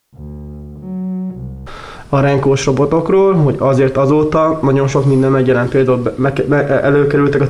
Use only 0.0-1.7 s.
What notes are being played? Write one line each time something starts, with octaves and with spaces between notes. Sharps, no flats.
D2
F#3
C2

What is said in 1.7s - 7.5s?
a renkós robotokról, hogy azért azóta nagyon sok minden megjelent, például meg, meg, előkerültek a